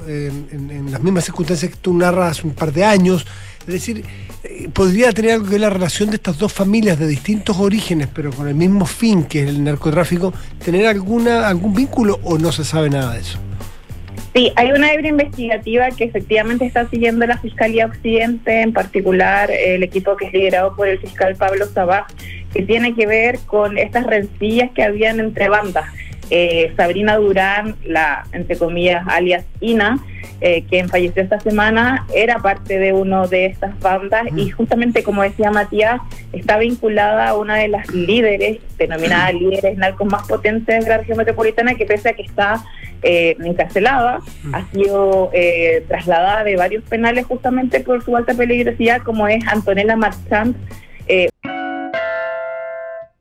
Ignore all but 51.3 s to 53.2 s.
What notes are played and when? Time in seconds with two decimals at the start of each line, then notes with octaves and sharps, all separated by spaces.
51.45 C#4 E4 F#5
51.94 C5 E5 F5 A5 B6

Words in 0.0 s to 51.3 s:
en, en- en las mismas circunstancias que tú narras hace un par de años. Es decir, eh, podría tener algo que ver la relación de estas dos familias de distintos orígenes, pero con el mismo fin que es el narcotráfico, tener alguna algún vínculo o no se sabe nada de eso. Sí, hay una hebra investigativa que efectivamente está siguiendo la Fiscalía Occidente, en particular el equipo que es liderado por el fiscal Pablo Sabaj, que tiene que ver con estas rencillas que habían entre bandas. Eh, Sabrina Durán, la, entre comillas, alias Ina, eh, quien falleció esta semana, era parte de uno de estas bandas y justamente, como decía Matías, está vinculada a una de las líderes, denominada líderes narcos más potentes de la región metropolitana, que pese a que está eh, encarcelada, ha sido trasladada de varios penales justamente por su alta peligrosidad, como es Antonella Marchand, eh,